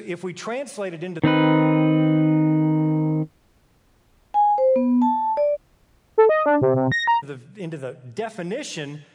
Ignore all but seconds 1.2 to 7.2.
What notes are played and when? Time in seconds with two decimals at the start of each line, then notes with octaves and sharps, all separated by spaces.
1.24 D#3 C4 D#4 B4
4.34 G#5
4.58 C5
4.76 B3
5.02 A5
5.37 D5
6.18 A4
6.29 D#5
6.46 D4
6.61 C3
6.76 C3
6.92 A#6
7.07 A#5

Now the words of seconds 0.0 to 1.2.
if we translate it into